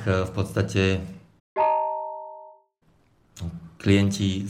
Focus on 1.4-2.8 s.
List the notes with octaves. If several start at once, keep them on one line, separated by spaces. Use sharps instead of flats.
G4 D#5 A5 A#5